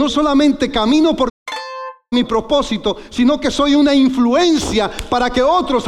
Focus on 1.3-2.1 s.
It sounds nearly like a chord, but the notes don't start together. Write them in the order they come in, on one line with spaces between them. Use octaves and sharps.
C6 A5 C5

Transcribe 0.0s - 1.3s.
no solamente camino por